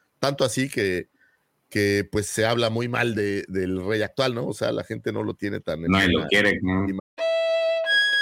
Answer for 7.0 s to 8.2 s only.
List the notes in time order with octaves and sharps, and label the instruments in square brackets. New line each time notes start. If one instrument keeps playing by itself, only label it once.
[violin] E5
G#6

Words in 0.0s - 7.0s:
Tanto así que, que pues se habla muy mal de- del rey actual, ¿no? O sea, la gente no lo tiene tan en Nadie lo quiere, ¿no?